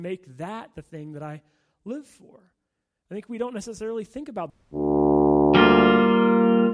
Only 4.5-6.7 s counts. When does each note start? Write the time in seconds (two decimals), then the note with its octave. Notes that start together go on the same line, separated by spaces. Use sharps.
4.74 D2
5.55 G3 A#3 F4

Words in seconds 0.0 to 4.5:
make that the thing that I live for? I think we don't necessarily think about